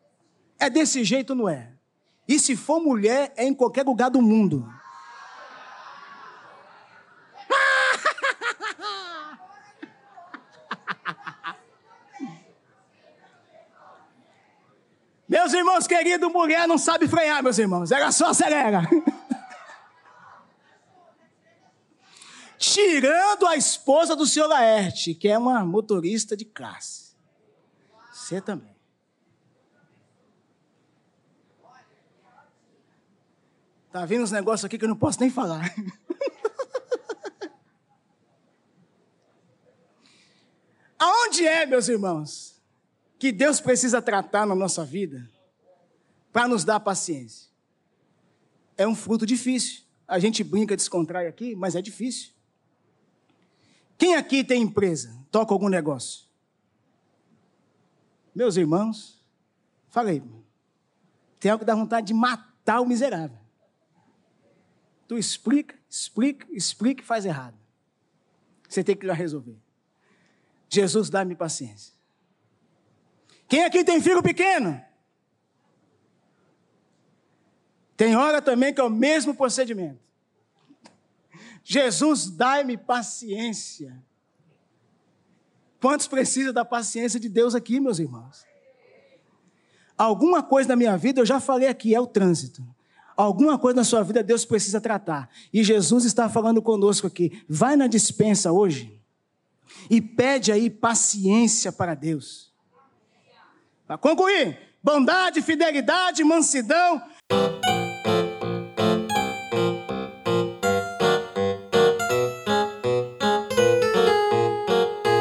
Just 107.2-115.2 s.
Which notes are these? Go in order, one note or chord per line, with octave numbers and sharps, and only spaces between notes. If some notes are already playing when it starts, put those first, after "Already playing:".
C3 E3 G3
F#5
A#1 G5
A2 F3 A3
A#1
A2 F3 A3
G#5
C2 G5
A#2 F3
C2
A#2 F3
G2 F5
D#3 F#3 A#3 D4
G2
D#3 F#3 A#3 D4
F5
B2 E5
G#3 C#4
B2
G#3 C#4
C5
A#2 B4
A4
F#3 A#3
G#4
A#2
F#3 A#3
A#2 G#4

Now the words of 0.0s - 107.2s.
É desse jeito, não é? E se for mulher, é em qualquer lugar do mundo. Meus irmãos queridos, mulher não sabe frear, meus irmãos. Ela só acelera. Tirando a esposa do senhor Laerte, que é uma motorista de classe. Você também. Tá vendo uns negócios aqui que eu não posso nem falar. Aonde é, meus irmãos? que Deus precisa tratar na nossa vida para nos dar paciência. É um fruto difícil. A gente brinca, descontrai aqui, mas é difícil. Quem aqui tem empresa? Toca algum negócio? Meus irmãos, falei, tem algo que dá vontade de matar o miserável. Tu explica, explica, explica e faz errado. Você tem que lá resolver. Jesus dá-me paciência. Quem aqui tem filho pequeno? Tem hora também que é o mesmo procedimento. Jesus, dai-me paciência. Quantos precisam da paciência de Deus aqui, meus irmãos? Alguma coisa na minha vida, eu já falei aqui, é o trânsito. Alguma coisa na sua vida Deus precisa tratar. E Jesus está falando conosco aqui. Vai na dispensa hoje e pede aí paciência para Deus. Para concluir, bondade, fidelidade, mansidão,